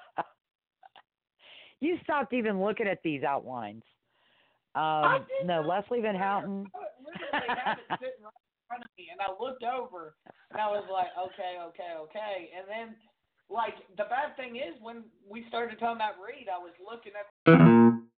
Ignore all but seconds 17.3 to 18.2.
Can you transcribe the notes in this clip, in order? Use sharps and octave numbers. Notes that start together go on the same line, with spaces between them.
E3
F2
E2
A#2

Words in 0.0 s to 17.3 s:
you stopped even looking at these outlines. Um, no, Leslie Van. Houten. Literally sitting right in front of me, and I looked over, and I was like, okay, okay, okay. And then, like, the bad thing is, when we started talking about Reed, I was looking at